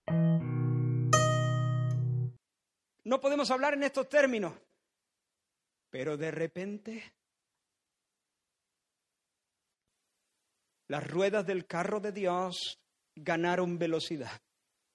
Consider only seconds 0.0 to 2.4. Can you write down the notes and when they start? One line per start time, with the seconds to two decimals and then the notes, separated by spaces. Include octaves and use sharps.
0.08 E3 D#5
0.40 B2 D#3
1.13 D#5